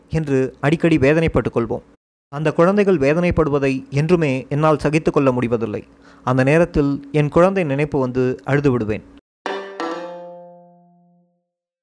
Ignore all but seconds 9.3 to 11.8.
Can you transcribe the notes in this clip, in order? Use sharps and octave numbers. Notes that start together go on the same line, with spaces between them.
G3
E3
F3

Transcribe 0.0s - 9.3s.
என்று அடிக்கடி வேதனைப்பட்டுக் கொள்வோம். அந்த குழந்தைகள் வேதனைப்படுவதை என்றுமே என்னால் சகித்து கொள்ள முடிவதில்லை. அந்த நேரத்தில் என் குழந்தை நினைப்பு வந்து அழுது விடுவேன்.